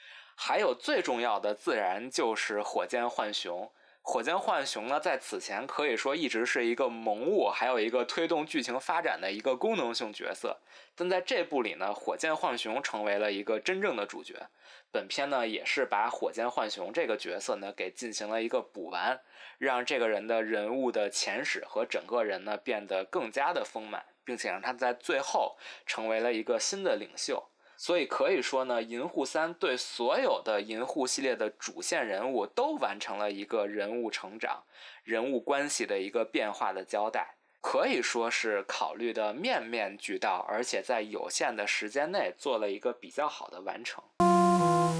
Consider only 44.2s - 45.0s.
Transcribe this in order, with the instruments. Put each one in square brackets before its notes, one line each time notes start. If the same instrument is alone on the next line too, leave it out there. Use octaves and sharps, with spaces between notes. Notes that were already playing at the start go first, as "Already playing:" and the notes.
Already playing: [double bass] F#3 [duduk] F4
[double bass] E3 [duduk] F4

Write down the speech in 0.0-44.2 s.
还有最重要的，自然就是火箭浣熊。火箭浣熊呢，在此前可以说一直是一个萌物，还有一个推动剧情发展的一个功能性角色。但在这部里呢，火箭浣熊成为了一个真正的主角。本片呢，也是把火箭浣熊这个角色呢给进行了一个补完，让这个人的人物的前史和整个人呢变得更加的丰满，并且让他在最后成为了一个新的领袖。所以可以说呢，《银护三》对所有的银护系列的主线人物都完成了一个人物成长、人物关系的一个变化的交代。可以说是考虑的面面俱到，而且在有限的时间内做了一个比较好的完成。